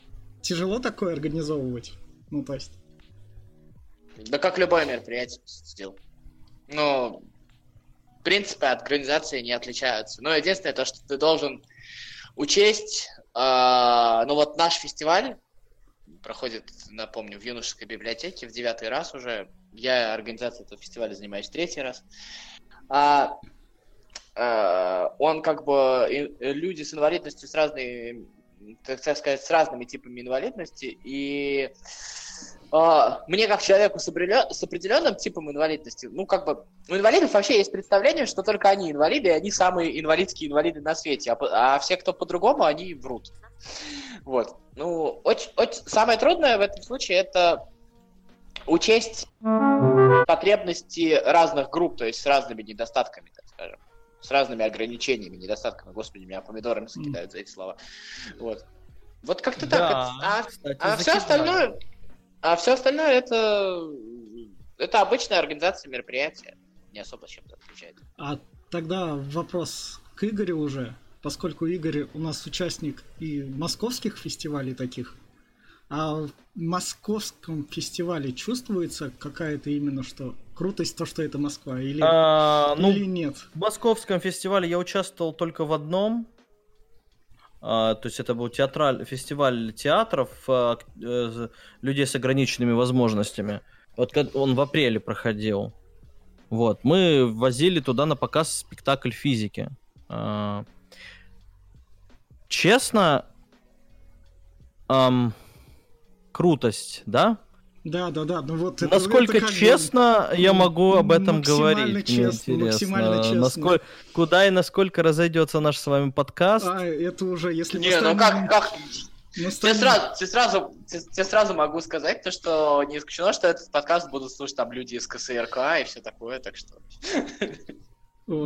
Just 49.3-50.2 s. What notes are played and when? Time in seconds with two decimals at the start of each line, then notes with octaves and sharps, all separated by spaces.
49.43 A3
49.60 C#4
49.81 C3
49.97 G4
50.09 B4